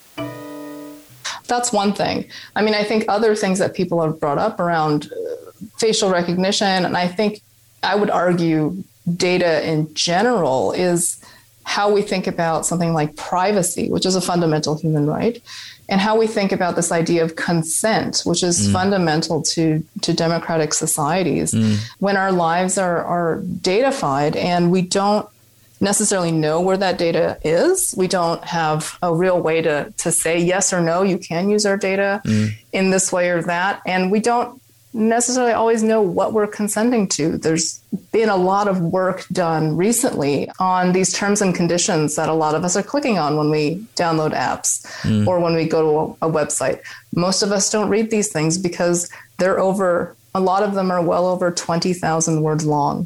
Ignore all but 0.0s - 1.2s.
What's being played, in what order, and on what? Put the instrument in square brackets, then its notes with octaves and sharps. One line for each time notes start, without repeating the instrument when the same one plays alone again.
[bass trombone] D3 [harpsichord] D4 E4 [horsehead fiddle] B4 D#5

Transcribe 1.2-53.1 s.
That's one thing. I mean, I think other things that people have brought up around uh, facial recognition, and I think I would argue data in general is how we think about something like privacy, which is a fundamental human right, and how we think about this idea of consent, which is mm. fundamental to, to democratic societies. Mm. When our lives are, are datafied and we don't necessarily know where that data is, we don't have a real way to, to say yes or no, you can use our data mm. in this way or that. And we don't necessarily always know what we're consenting to. There's been a lot of work done recently on these terms and conditions that a lot of us are clicking on when we download apps mm. or when we go to a, website. Most of us don't read these things because they're over a lot of them are well over 20,000 words long.